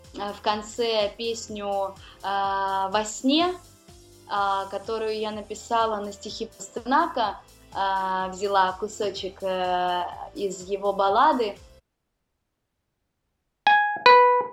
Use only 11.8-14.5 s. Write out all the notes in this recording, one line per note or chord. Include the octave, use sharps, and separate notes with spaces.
G#5
B4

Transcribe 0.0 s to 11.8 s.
в конце песню а, «Во сне», а, которую я написала на стихи Пастернака, а, взяла кусочек э, из его баллады.